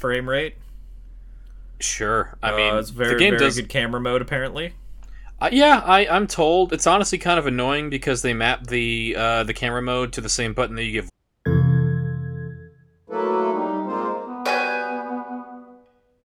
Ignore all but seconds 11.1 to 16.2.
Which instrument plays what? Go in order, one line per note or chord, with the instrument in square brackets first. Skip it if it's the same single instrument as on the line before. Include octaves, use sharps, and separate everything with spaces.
[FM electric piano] F2 C3 E3 A4 G#6
[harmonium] F#3 A3 A#3 E4 A4 B4
G3 D#4
A#2 G#3 A#3 C4 F4 C5
[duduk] B3
[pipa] G3 F#4 C#5 [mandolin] B4 G#5 G6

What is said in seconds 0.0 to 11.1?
frame rate. Sure, I Uh, mean it's very the game very does good camera mode apparently. Uh, yeah, I, I'm told it's honestly kind of annoying because they map the uh, the camera mode to the same button that you give